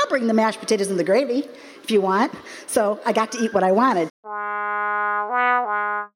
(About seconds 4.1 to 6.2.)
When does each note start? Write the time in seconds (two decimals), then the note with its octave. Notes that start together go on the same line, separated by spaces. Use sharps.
4.25 G#3
5.29 B3
5.65 G#3